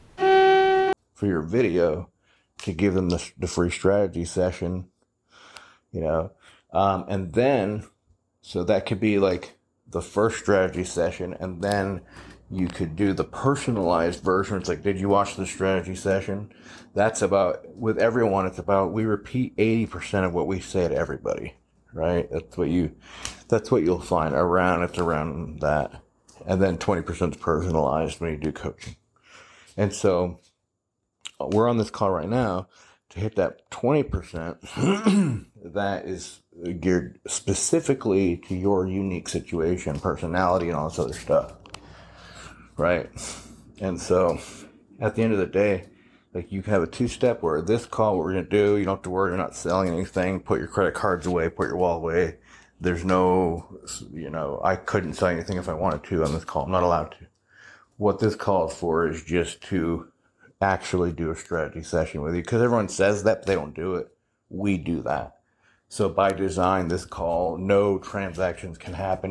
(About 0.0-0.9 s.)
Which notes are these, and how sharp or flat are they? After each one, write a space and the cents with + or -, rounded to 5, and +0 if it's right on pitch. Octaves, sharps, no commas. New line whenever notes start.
G4 -45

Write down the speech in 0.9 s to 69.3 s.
for your video to give them the, the free strategy session, you know. Um, and then, so that could be like the first strategy session, and then you could do the personalized version. It's like, did you watch the strategy session? That's about, with everyone, it's about, we repeat 80% of what we say to everybody, right? That's what you, that's what you'll find around, it's around that. And then 20% is personalized when you do coaching. And so we're on this call right now to hit that 20% that is geared specifically to your unique situation, personality, and all this other stuff. Right. And so at the end of the day, like you have a two step where this call, what we're going to do, you don't have to worry, you're not selling anything, put your credit cards away, put your wallet away. There's no, you know, I couldn't sell anything if I wanted to on this call. I'm not allowed to. What this call is for is just to actually do a strategy session with you because everyone says that, but they don't do it. We do that. So by design, this call, no transactions can happen.